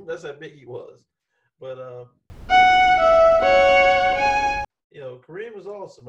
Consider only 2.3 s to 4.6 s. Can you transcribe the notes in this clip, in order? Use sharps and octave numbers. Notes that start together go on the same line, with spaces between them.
F#5
E5
C#5 F#5
G#5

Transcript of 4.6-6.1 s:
you know, Kareem was awesome.